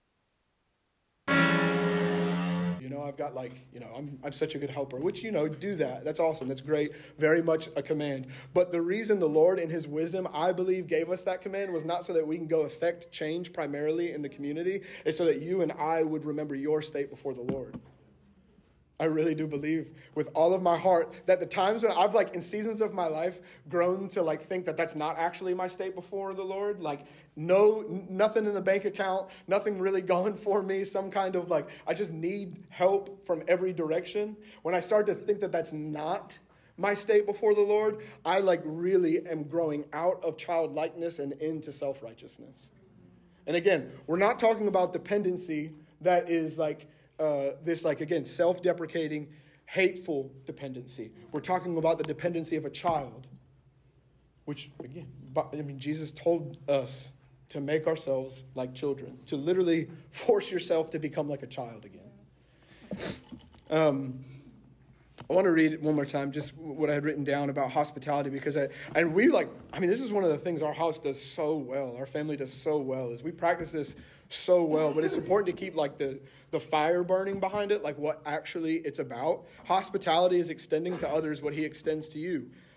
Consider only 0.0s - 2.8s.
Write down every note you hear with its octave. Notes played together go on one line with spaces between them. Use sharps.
F2 E3 G3 G#3 C#4